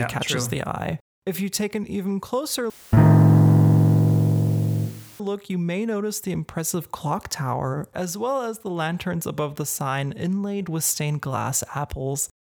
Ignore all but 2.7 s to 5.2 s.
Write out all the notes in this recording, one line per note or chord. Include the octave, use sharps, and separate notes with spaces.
A2 D#3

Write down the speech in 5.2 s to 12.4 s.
look, you may notice the impressive clock tower, as well as the lanterns above the sign inlaid with stained glass apples